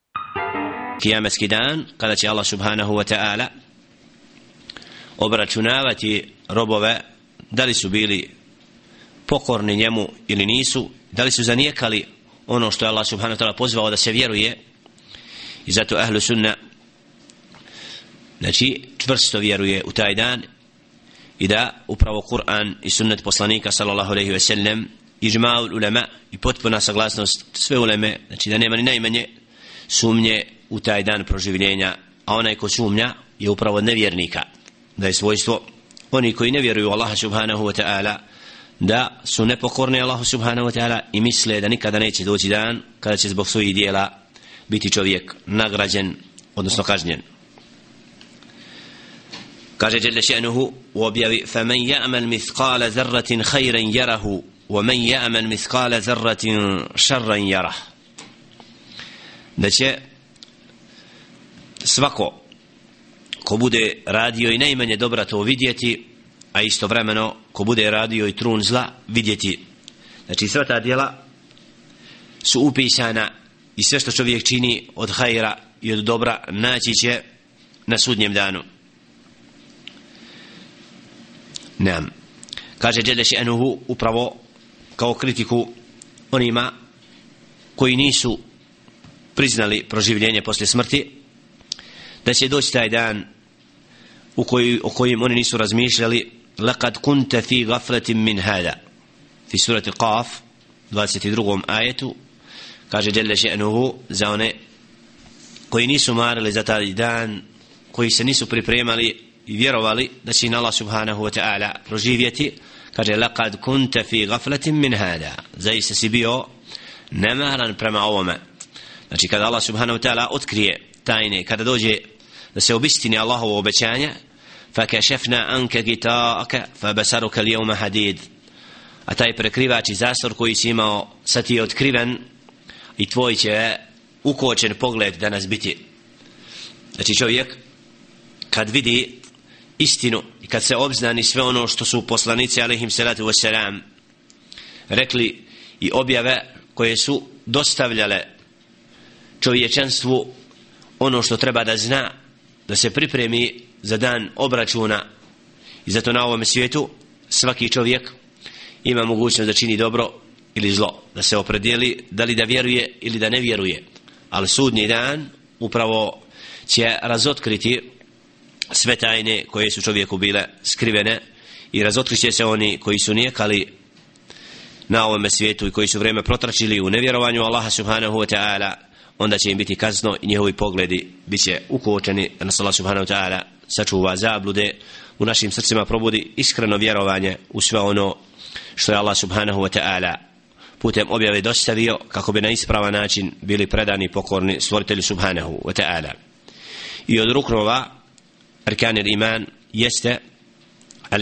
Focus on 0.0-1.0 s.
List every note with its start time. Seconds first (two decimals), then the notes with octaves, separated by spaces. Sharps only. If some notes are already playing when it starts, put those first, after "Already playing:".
0.16 D#6
0.36 G4 A4 B4 F5
0.54 G#3 D4 A4 A#4 D#5
0.72 B3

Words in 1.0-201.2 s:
kijametski dan kada će Allah subhanahu wa ta'ala obračunavati robove da li su bili pokorni njemu ili nisu da li su zanijekali ono što je Allah subhanahu wa ta'ala pozvao da se vjeruje. I zato ahlu sunna znači čvrsto vjeruje u taj dan i da upravo Kur'an i sunnet poslanika sallallahu alaihi ve sellem ižma'ul ulema i potpuna saglasnost sve uleme znači da nema ni najmanje sumnje u taj dan proživljenja a onaj ko sumnja je upravo nevjernika. Da je svojstvo oni koji ne vjeruju Allaha subhanahu wa ta'ala da su nepokorni Allahu subhanahu wa ta'ala i misle da nikada neće doći dan kada će zbog svojih dijela biti čovjek nagrađen odnosno kažnjen kaže Jelle še'nuhu u objavi فَمَنْ يَعْمَلْ مِثْقَالَ ذَرَّةٍ خَيْرًا يَرَهُ وَمَنْ يَعْمَلْ مِثْقَالَ ذَرَّةٍ شَرًّا يَرَهُ da će svako ko bude radio i najmanje dobra to vidjeti a istovremeno ko bude radio i trun zla vidjeti. Znači sva ta djela su upisana i sve što čovjek čini od hajra i od dobra naći će na sudnjem danu. Nam kaže Đeleš Enuhu upravo kao kritiku onima koji nisu priznali proživljenje posle smrti da će doći taj dan u koji, o kojim oni nisu razmišljali لقد كنت في غفلة من هذا في سورة قاف 22. آية kaže Jelle še'nuhu za one koji nisu marili za taj dan koji se nisu pripremali i vjerovali da će Allah subhanahu wa ta'ala proživjeti kaže laqad kunta fi gaflatin min hada zaista si bio nemaran prema ovome znači kada Allah subhanahu wa ta'ala otkrije tajne kada dođe da se obistini Allahovo obećanje فكشفنا عنك غطاءك فبصرك اليوم حديد a taj prekrivač i zasor koji si imao sad je otkriven i tvoj će ukočen pogled danas biti znači čovjek kad vidi istinu i kad se obznani sve ono što su poslanici alaihim salatu wasalam rekli i objave koje su dostavljale čovječanstvu ono što treba da zna da se pripremi za dan obračuna. I zato na ovom svijetu svaki čovjek ima mogućnost da čini dobro ili zlo da se opredijeli da li da vjeruje ili da ne vjeruje. Ali sudnji dan upravo će razotkriti sve tajne koje su čovjeku bile skrivene i razotkriće se oni koji su nijekali na ovom svijetu i koji su vreme protračili u nevjerovanju Allaha subhanahu wa ta'ala onda će im biti kazno i njihovi pogledi bit će ukočeni da nas Allah subhanahu wa ta'ala sačuva zablude u našim srcima probudi iskreno vjerovanje u sve ono što je Allah subhanahu wa ta'ala putem objave dostavio kako bi na ispravan način bili predani pokorni stvoritelju subhanahu wa ta'ala. I od ruknova arkan iman jeste al